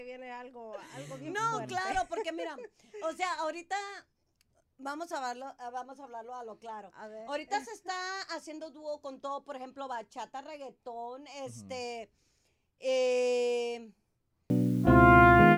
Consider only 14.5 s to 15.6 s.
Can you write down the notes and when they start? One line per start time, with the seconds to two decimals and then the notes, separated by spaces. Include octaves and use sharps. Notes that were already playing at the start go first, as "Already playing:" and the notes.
Already playing: B2 F#3 B3 D4
14.86 C#2 B2 G#3 C4 E4 F4
15.39 D#3 G#3 B3